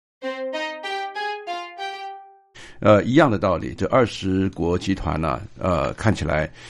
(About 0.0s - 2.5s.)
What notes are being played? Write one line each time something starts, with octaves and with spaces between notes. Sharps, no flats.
C4 C5
D#4 D#5
G4 G5
G#4 G#5
F4 F5
G4 G5